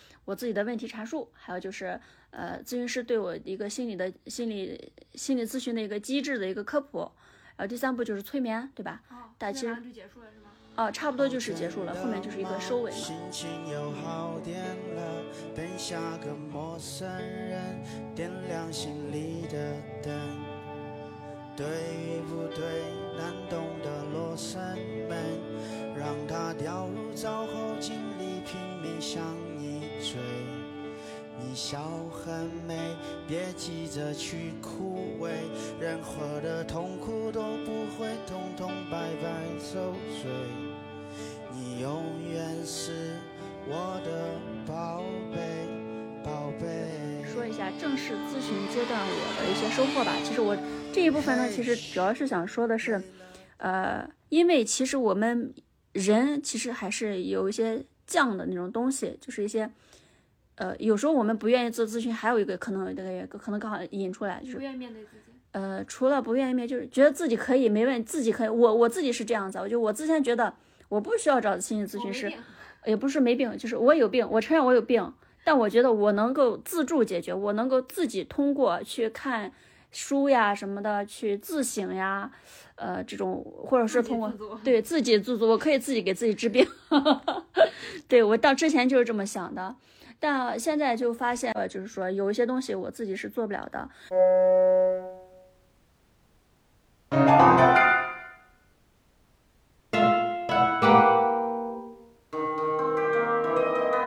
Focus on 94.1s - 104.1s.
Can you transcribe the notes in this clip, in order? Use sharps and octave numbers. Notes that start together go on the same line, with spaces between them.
F#3
C#3 D#4
F5 F#5 G#5 A5 D6
C2 F3 C5 B5 D#6
C5 E5 F#5 G5 A6
D#6 F6 F#6 A6 C7 D7
F4 E5 F5
E4 F#5
A#3 G4 B4 F#5
D#3
D#3
C4
G4
A#3
E3
D#5
D#5
B3